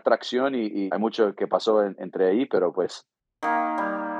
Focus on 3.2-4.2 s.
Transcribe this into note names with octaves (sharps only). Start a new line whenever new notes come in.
D#3 A#3
G3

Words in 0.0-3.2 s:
tracción y, hay mucho que pasó entre ahí, pero pues